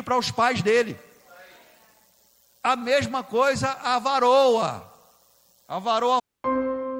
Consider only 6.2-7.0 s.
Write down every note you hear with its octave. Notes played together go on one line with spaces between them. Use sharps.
C4 C6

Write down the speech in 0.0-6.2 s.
para os pais dele. A mesma coisa a varoa. A varoa